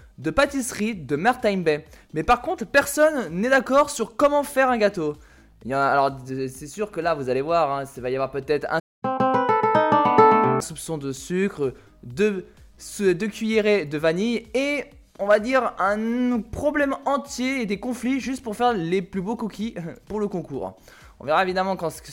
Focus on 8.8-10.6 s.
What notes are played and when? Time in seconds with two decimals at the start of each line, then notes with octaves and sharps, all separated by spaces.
9.04 C4
9.20 C4
9.34 B4
9.49 A4
9.63 A4
9.75 D#4
9.92 D4
10.05 B3
10.18 A4
10.31 A3
10.43 C3